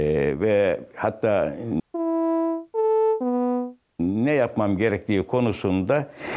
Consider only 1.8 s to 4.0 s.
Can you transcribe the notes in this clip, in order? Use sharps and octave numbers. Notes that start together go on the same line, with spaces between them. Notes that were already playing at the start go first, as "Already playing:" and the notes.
E4
A4
B3